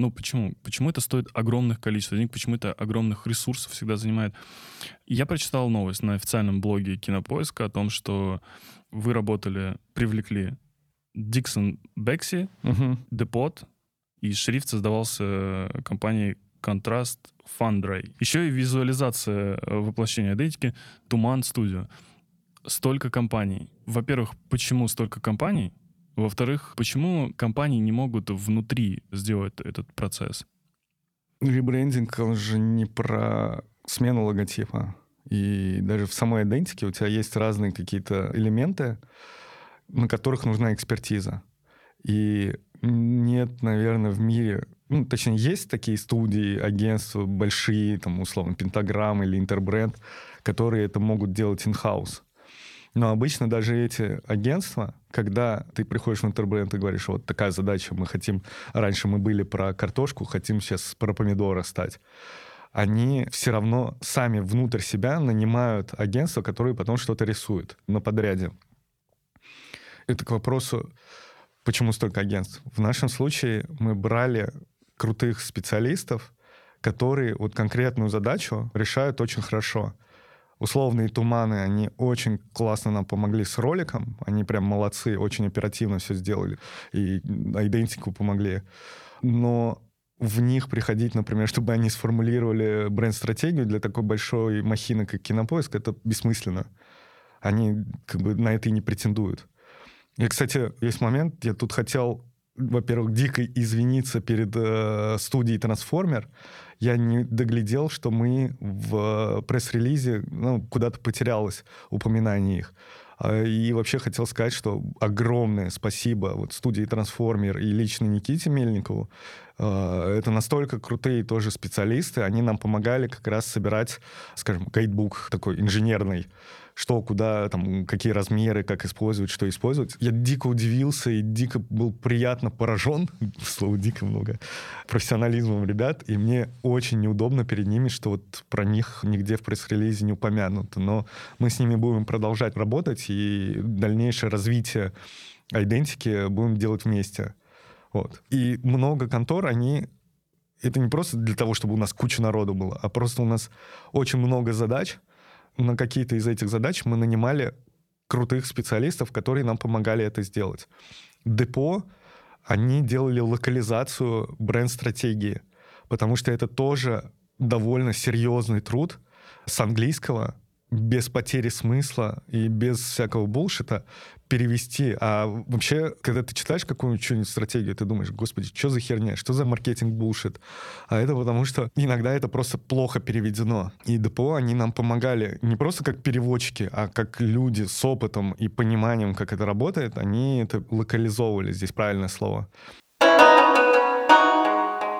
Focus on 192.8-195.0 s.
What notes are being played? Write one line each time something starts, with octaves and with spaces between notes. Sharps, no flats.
E3 C#4 E4
B3 D#4
B3 C#4
B3
B3 C#4
E3 D#4 F#4
G#3
G#3